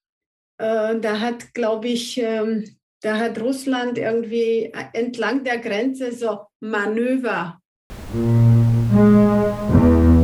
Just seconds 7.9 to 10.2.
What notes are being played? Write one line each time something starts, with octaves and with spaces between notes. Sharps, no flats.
A#2
G#3
E2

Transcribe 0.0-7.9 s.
äh, da hat, glaube ich, ähm, da hat Russland irgendwie entlang der Grenze so Manöver